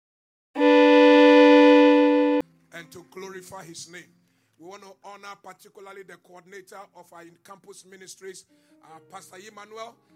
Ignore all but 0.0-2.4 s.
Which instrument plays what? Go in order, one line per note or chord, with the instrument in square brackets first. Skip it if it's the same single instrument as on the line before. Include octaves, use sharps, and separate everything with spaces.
[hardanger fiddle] D4 B4